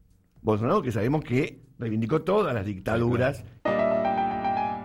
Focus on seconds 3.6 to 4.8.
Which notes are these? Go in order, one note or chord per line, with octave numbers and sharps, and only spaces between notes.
A#2 G3 A#3 D4 D#5
E5
E5
G5
G5
G5
G5
G#5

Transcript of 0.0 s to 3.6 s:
Bolsonaro que sabemos que reivindicó todas las dictaduras